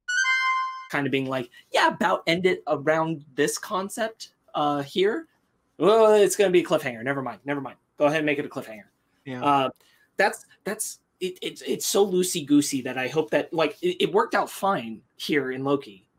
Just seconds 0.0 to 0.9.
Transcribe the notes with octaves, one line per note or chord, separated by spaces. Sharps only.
F#6
G6
C6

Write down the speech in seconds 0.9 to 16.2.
kind of being like, yeah, about end it around this concept uh, here. Well, it's going to be a cliffhanger. Never mind. Never mind. Go ahead and make it a cliffhanger. yeah. Uh, that's that's it, it's it's so loosey goosey that I hope that like it, it worked out fine here in Loki.